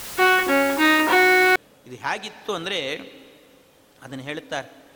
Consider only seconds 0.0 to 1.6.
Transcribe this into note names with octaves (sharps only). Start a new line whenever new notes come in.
F#4
C#4
D#4
F#4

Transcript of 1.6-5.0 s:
ಇದು ಹೇಗಿತ್ತು ಅಂದರೆ ಅದನ್ನು ಹೇಳುತ್ತಾರೆ